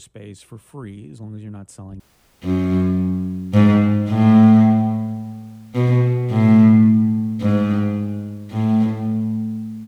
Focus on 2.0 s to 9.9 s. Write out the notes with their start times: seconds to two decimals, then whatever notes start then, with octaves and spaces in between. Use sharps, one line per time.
2.43 F#2
3.54 G#2
4.08 A2
5.75 B2
6.30 A2
7.41 G#2
8.51 A2